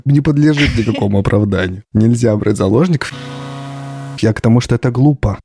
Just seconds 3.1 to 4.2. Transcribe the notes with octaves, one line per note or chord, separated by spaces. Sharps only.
C#3 B3